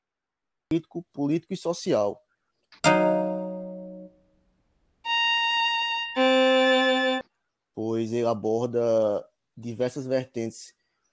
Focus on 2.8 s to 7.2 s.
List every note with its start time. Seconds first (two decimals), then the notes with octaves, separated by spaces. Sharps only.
2.84 F#3 D#4 F5
5.07 A#5
6.17 C4 A6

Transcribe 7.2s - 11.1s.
pois ele aborda diversas vertentes